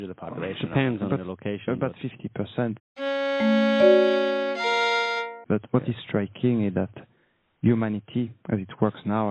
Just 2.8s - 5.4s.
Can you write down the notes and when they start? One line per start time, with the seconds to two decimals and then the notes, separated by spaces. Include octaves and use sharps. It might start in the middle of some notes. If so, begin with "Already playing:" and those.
2.99 C#4
3.40 A3
3.80 F#4 D5
4.56 A#4 F5